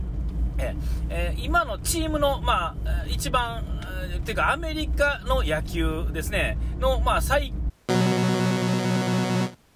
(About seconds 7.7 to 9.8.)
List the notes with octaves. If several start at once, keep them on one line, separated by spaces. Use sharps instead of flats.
B2 F#3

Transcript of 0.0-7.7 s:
ええー、今のチームの、まあ、一番、えー、ていうかアメリカの野球ですね、の、まあ、最